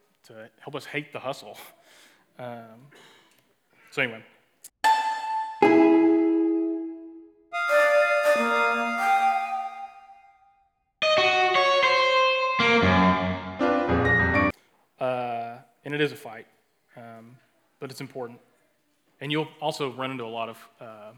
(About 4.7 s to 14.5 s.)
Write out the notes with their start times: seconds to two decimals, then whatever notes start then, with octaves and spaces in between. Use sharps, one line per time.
4.84 A5
5.62 E4 G#4
7.53 F5 D#6
7.70 D5
8.24 D5
8.38 A#3
8.99 G5
11.03 D#5
11.18 F#4
11.55 C#5
11.84 C5
12.60 A#3
12.83 F#2
13.59 C4 D4 F4 B4
13.88 D#1 F2 G#4
14.05 A#6
14.19 F2 C3 G3
14.33 G2 D5 C#6 D7